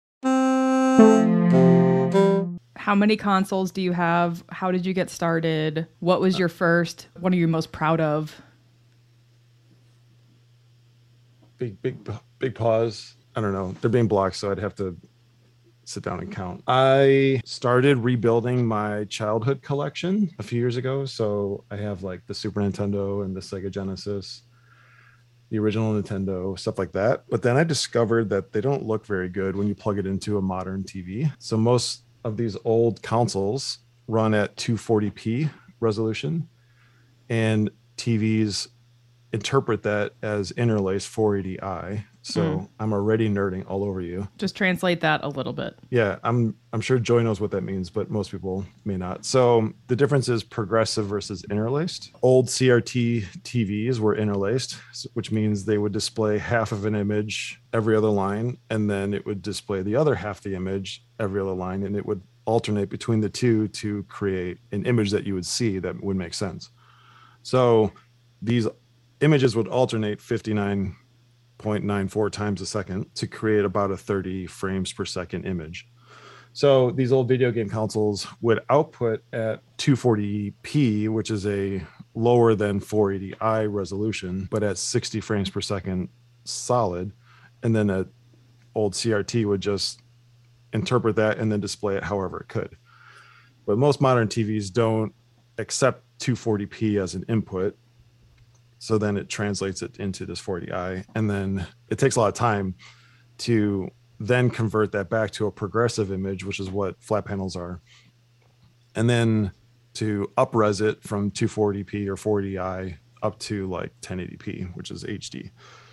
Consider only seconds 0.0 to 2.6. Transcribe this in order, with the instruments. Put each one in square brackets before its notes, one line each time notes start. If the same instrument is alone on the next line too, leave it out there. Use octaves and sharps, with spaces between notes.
[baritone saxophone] C4
[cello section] F3 [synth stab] A3
[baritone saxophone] C3
G3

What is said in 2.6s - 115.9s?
How many consoles do you have? How did you get started? What was your first? What are you most proud of? Big, big, big pause. I don't know. They're being blocked, so I'd have to sit down and count. I started rebuilding my childhood collection a few years ago. So I have like the Super Nintendo and the Sega Genesis, the original Nintendo, stuff like that. But then I discovered that they don't look very good when you plug it into a modern TV. So most of these old consoles run at 240p resolution and TVs interpret that as interlaced 480i so mm. I'm already nerding all over you. Just translate that a little bit. Yeah, I'm I'm sure Joy knows what that means, but most people may not. So the difference is progressive versus interlaced. Old CRT TVs were interlaced, which means they would display half of an image every other line, and then it would display the other half of the image every other line, and it would alternate between the two to create an image that you would see that would make sense. So these images would alternate 59 0.94 times a second to create about a 30 frames per second image. So these old video game consoles would output at 240p, which is a lower than 480i resolution, but at 60 frames per second solid. And then a old CRT would just interpret that and then display it however it could. But most modern TVs don't accept 240p as an input so then it translates it into this 40i. And then it takes a lot of time to then convert that back to a progressive image, which is what flat panels are. And then to upres it from 240p or 40i up to like 1080p, which is HD.